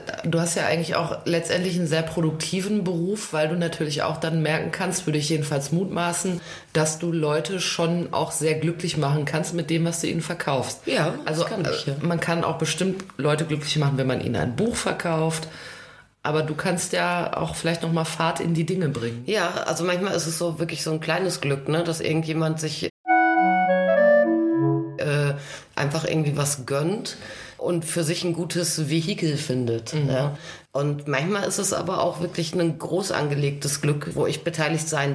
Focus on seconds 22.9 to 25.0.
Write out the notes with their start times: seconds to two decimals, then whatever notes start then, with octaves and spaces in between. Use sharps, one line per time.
23.08 E4 F#5
23.37 F#3 F#5
23.67 F#3 C#5
23.88 E5
23.96 A#3 D5
24.26 E4
24.55 C#3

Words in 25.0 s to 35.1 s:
äh, einfach irgendwie was gönnt und für sich ein gutes Vehikel findet. Ja. Und manchmal ist es aber auch wirklich ein groß angelegtes Glück, wo ich beteiligt sein